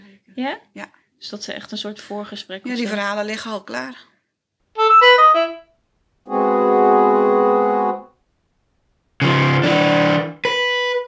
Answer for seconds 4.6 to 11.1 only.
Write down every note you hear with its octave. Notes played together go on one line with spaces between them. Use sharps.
A4
E6
B4
D#5
E4
G#3 B3 C4 F#4 G#4
C#3 F3
E3 D4
B4